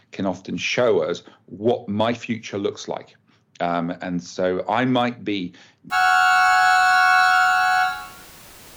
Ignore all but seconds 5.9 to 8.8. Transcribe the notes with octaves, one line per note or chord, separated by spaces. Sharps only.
F#5 G#5 C#6 E6 F6